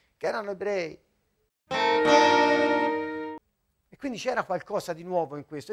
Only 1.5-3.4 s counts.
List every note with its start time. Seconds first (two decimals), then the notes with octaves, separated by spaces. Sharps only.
1.71 A3 C4 D#4 A#4
2.05 A#2 D4